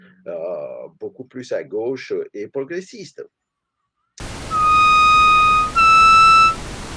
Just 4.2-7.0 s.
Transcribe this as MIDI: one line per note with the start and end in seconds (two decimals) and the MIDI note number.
4.53 5.68 87
5.78 6.51 88